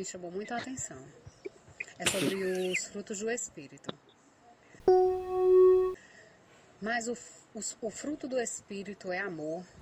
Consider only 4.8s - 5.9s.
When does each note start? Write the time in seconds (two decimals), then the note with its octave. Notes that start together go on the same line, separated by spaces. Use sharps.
4.88 F#4